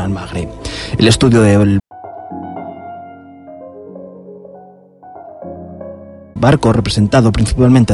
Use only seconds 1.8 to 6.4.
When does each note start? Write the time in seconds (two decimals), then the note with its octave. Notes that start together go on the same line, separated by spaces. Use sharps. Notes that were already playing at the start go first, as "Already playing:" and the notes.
1.91 F#5
2.04 F5
2.17 F#5
2.30 F#2 C#3 F3 A#3 D#4 G#5
2.43 F#5
2.56 F5
3.47 D#5
3.61 C5
3.73 G#4
3.86 C#3 F#3 C#4 A#4
3.95 C#5
4.06 C5
4.15 A#4
4.25 G#4
4.35 A#4
4.45 C#5
4.54 F#5
5.03 F#5
5.15 F5
5.28 D#5
5.42 F2 C#3 F3 G#3 C#5
5.55 D#5
5.68 D#5
5.81 C#5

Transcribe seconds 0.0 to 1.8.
almagre. El estudio del